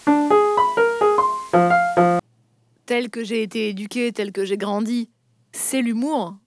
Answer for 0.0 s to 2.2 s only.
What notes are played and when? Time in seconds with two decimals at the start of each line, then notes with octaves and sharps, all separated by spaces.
0.07 D4
0.30 G#4
0.57 B5
0.77 A#4
1.01 G#4
1.18 C6
1.53 F3
1.70 F5
1.97 F3